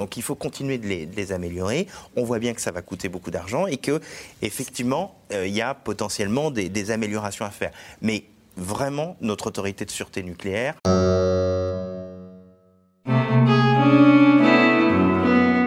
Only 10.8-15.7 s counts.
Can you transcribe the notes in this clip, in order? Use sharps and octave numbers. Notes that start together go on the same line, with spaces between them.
F#2
C3 A3 A#3
G#4
C#4 D4
A3 B3 E4
F#2
B3